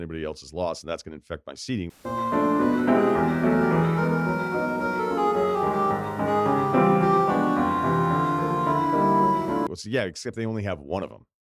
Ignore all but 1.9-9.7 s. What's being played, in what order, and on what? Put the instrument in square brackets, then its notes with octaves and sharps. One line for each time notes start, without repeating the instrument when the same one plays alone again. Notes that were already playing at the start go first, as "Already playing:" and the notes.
[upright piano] A#2 [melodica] C5
[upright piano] F3 A3 D4
[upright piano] B2 [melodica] B4
[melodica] A4
[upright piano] G#3 C4 E4 G4
[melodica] G#4
[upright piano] E2 [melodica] A#4
[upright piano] B2 F#3 A3
[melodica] G4
[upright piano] E3 [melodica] G#4
[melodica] A4
[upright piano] G#3 B3 [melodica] A#4
[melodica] A#4
[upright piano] F#3
B3 D#4 F#4
[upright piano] F#3 [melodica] A#4
[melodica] A4
[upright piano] A#3 C#4 F4
[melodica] G#4
[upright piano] F#2 [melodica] G#4
[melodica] G4
[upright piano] D#3 G#3
[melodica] G4
[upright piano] G#2
D#3 G#3 C#4
[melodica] G#4
[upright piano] C#3 [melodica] G4
[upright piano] E3 G3 C4 F4
[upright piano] F3 [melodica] G4
[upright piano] G#3 B3 D4 [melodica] F#4
[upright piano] F2 [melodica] F4
[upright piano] C3 E3
D3
F3 A#3
[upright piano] D3 [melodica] E4
[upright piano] G3 A#3 D#4
F#3
A3 D4 F4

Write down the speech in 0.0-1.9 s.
anybody else's loss, and that's going to infect my seating.